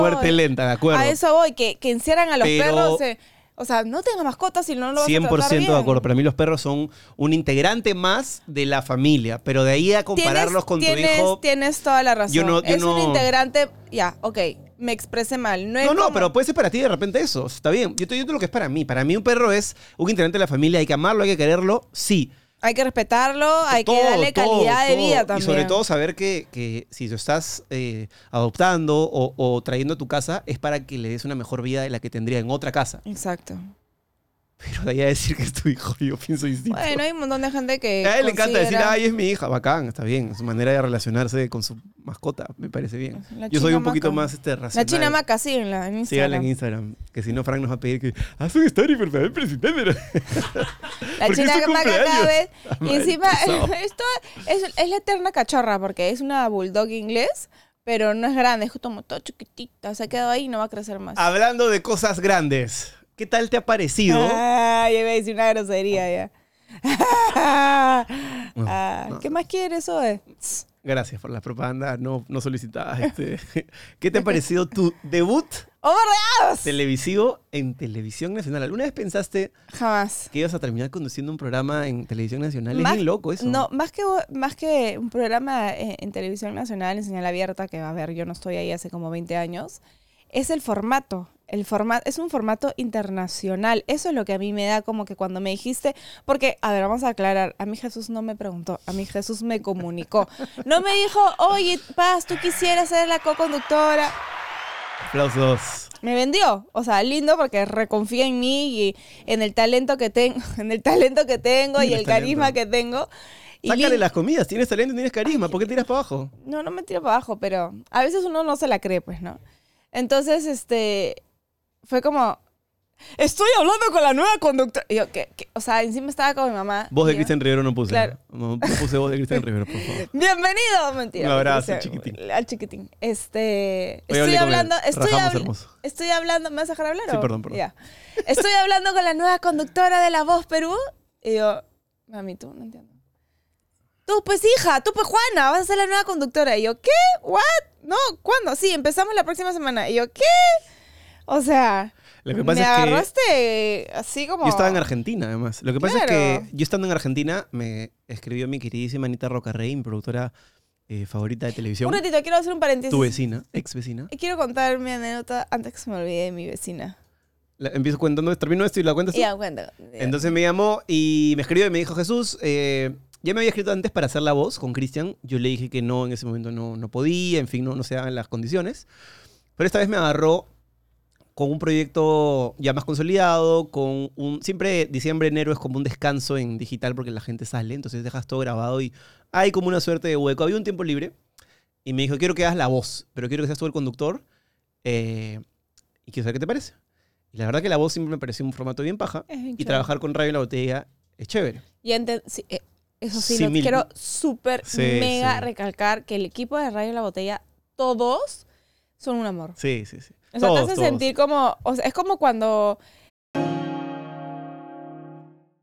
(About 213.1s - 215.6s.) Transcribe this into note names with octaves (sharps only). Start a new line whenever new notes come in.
D#3 F3 C#4 D#4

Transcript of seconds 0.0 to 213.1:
muerte lenta, ¿de acuerdo? A eso voy, que, que encierran a los Pero- perros. eh, o sea, no tenga mascotas si no lo vas a 100% tratar bien. de acuerdo. Para mí los perros son un integrante más de la familia, pero de ahí a compararlos Tienes- con tu hijo... Tienes toda la razón. Yo no- yo es un integrante, ya, ok, me expresé mal. No, No, no, como- pero puede ser para ti de repente eso. Está bien. Yo te digo lo que es para mí. Para mí un perro es un integrante de la familia. Hay que amarlo, hay que quererlo. Sí. Hay que respetarlo, hay Todo, que darle todo, calidad de vida también. Y sobre todo saber que, que si lo estás eh, adoptando o, o trayendo a tu casa es para que le des una mejor vida de la que tendría en otra casa. Exacto. Pero de ahí a decir que es tu hijo, yo pienso distinto. Bueno, hay un montón de gente que. a él le encanta decir, ay, es mi hija, bacán, está bien. Su manera de relacionarse con su mascota, me parece bien. La Yo soy un poquito maca. más este, La racional. China Maca, sí, en, la, en Síganla Instagram. en Instagram, que si no Frank nos va a pedir que haz un story, por favor, presentámelo. La China Maca cada vez. Ah, Y madre, encima, esto es, es la eterna cachorra, porque es una bulldog inglés, pero no es grande, es como todo chiquitita. Se ha quedado ahí y no va a crecer más. Hablando de cosas grandes, ¿qué tal te ha parecido? Ah, ya iba a decir una grosería ya. Ah. ¿Qué más quieres, Oe? Gracias por la propaganda no, no solicitada. Este. ¿Qué te ha parecido tu debut televisivo en Televisión Nacional? ¿Alguna vez pensaste Jamás. que ibas a terminar conduciendo un programa en Televisión Nacional? Más- es bien loco eso. No, más que, más que un programa en, en televisión nacional en señal abierta, que a ver, yo no estoy ahí hace como 20 años, es el formato. El formato es un formato internacional. Eso es lo que a mí me da como que cuando me dijiste, porque, a ver, vamos a aclarar, a mí Jesús no me preguntó, a mí Jesús me comunicó. No me dijo, oye, Paz, tú quisieras ser la co-conductora. Aplausos. Me vendió, o sea, lindo porque reconfía en mí y en el talento que tengo, en el talento que tengo y el carisma talento. que tengo. Y Sácale las comidas, tienes talento, tienes carisma, ¿por qué tiras para abajo? No, no me tiro para abajo, pero a veces uno no se la cree, pues, ¿no? Entonces, este, fue como, estoy hablando con la nueva conductora. Y yo, ¿qué, qué? O sea, encima estaba con mi mamá. Voz de Cristian Rivero no puse. Claro. No, no puse voz de Cristian Rivero, por favor. Bienvenido, mentira. Un abrazo, chiquitín. Al chiquitín. Este, Hoy estoy hablando, estoy, habl- hablando, ¿me vas a dejar hablar? Sí, o? perdón, perdón. Ya. Estoy hablando con la nueva conductora de La Voz Perú. Y yo, mami, tú no entiendo. Tú, pues hija, tú, pues Juana, vas a ser la nueva conductora. Y yo, ¿qué? ¿What? No, ¿cuándo? Sí, empezamos la próxima semana. Y yo, ¿qué? O sea, Lo que Me pasa es que agarraste así como... yo estaba en Argentina, además. Lo que pasa es que yo estando en Argentina me escribió mi queridísima Anita Rocarrey, mi productora eh, favorita de televisión. Un ratito, quiero hacer un paréntesis. Tu vecina, ex vecina. Y Quiero contar mi anécdota antes que se me olvide de mi vecina. La- empiezo contando, termino esto y la cuentas. Ya, cuenta. Entonces me llamó y me escribió y me dijo, Jesús, eh, ya me había escrito antes para hacer la voz con Cristian. Yo le dije que no, en ese momento no, no podía, en fin, no, no se daban las condiciones. Pero esta vez me agarró con un proyecto ya más consolidado, con un... Siempre diciembre, enero es como un descanso en digital porque la gente sale, entonces dejas todo grabado y hay como una suerte de hueco. Había un tiempo libre y me dijo, quiero que hagas la voz, pero quiero que seas tú el conductor eh, y quiero saber qué te parece. Y la verdad que la voz siempre me pareció un formato bien paja bien y chévere. trabajar con Radio La Botella es chévere. Y sí, eh, eso sí, lo quiero súper Sí, mega sí. recalcar que el equipo de Radio La Botella, todos son un amor. Sí, sí, sí. O sea, Todos, te hace todos. sentir como, o sea, es como cuando